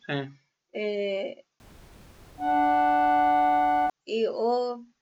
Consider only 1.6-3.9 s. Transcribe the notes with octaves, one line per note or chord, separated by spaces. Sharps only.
D4 F#5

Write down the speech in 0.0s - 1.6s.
Sí. Eh,